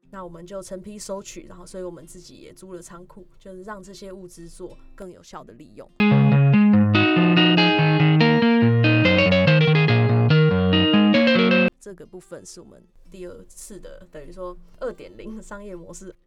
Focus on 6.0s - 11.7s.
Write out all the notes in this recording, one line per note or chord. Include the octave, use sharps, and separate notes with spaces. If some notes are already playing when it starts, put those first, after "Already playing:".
Already playing: G#3 G#4
C#3
C#3
G#3
G#2
D#4 F#4
F3
D#4 F#4
D#4 G#4
D#3
D#3
A#3 A#4
A#3
A#2
D#4
F#2 C5
C#5
F#2
C#5
D#3 C5
A#4
D#3
G#4
A#2 G#4
A#2
D#3 A#4
F#2
D#4
G#3
A#3 C#5
C5
F#3 A#4
C5